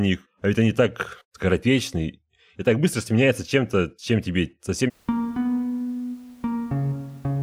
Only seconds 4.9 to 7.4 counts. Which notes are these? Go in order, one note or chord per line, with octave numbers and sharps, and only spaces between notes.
A#3
B3
A#3
C#3
C#3